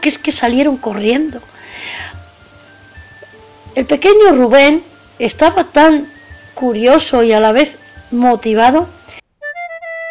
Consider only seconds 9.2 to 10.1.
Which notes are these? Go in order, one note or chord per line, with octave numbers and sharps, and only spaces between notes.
D5
F5
E5
F5
E5